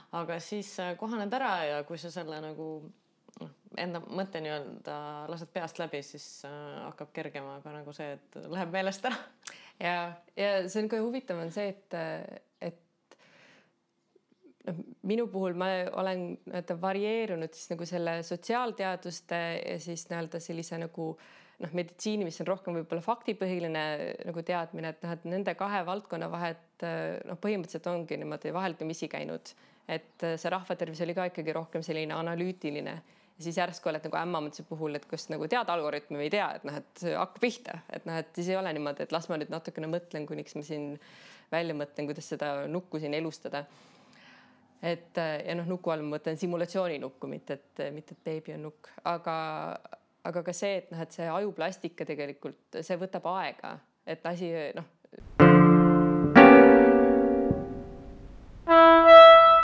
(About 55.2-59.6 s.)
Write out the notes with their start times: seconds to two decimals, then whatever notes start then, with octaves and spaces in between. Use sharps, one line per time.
55.40 D3 F3 C5
56.36 A#3 B3 C#4 G4 C#5 A5
58.69 E4
59.05 E5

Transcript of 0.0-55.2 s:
aga siis äh, kohaned ära ja kui sa selle nagu noh, enda mõtte nii-öelda lased peast läbi, siis äh, hakkab kergema ka nagu see, et läheb meelest ära. ja, ja see on ka huvitav, on see, et, et noh, minu puhul ma olen nii-öelda varieerunud siis nagu selle sotsiaalteaduste ja siis nii-öelda sellise nagu äh, noh, meditsiini, mis on rohkem võib-olla faktipõhiline nagu teadmine, et noh, et nende kahe valdkonna vahet noh, põhimõtteliselt ongi niimoodi vaheldumisi käinud, et see rahvatervis oli ka ikkagi rohkem selline analüütiline. Ja siis järsku oled nagu ämmaemanduse puhul, et kas nagu tead algoritmi või ei tea, et noh, et hakka pihta, et noh, et siis ei ole niimoodi, et las ma nüüd natukene mõtlen, kuniks ma siin välja mõtlen, kuidas seda nukku siin elustada. et ja noh, nuku all ma mõtlen simulatsioonilukku, mitte et, mitte et beebi on nukk, aga aga ka see, et noh, et see ajuplastika tegelikult, see võtab aega, et asi noh,